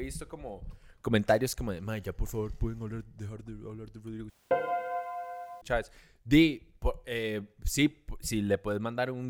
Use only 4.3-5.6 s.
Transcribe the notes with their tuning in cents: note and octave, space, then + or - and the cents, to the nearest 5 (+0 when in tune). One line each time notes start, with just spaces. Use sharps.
C5 -40 F5 +10